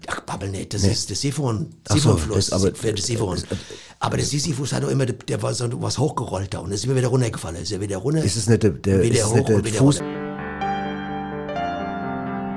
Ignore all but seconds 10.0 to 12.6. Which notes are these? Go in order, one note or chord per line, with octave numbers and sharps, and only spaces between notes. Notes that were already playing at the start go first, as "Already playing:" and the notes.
Already playing: D3 G3
D3
D2
G3 G5
D3
D3
D3
D5
F2 F5
G3
C3
G3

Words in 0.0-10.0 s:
Ach, babbel nicht, das ist der Siphon, so, Siphonfluss, das- aber- der Siphon. Aber der Sisyphus hat doch immer, der war so was hochgerollt da und ist immer wieder runtergefallen, ist ja wieder runter. Ist es nicht der, der, ist hoch nicht der Fuß runter.